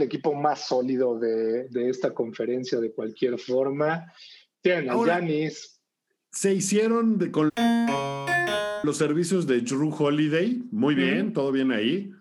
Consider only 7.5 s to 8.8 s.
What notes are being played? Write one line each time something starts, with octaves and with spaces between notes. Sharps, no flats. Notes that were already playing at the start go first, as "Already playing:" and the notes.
A#3
C#3
F4
G#3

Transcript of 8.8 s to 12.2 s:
los servicios de Drew Holiday. Muy bien, todo bien ahí.